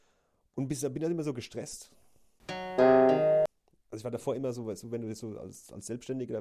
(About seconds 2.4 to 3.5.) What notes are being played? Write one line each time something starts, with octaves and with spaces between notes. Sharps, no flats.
F#3
C3 G#4
D#3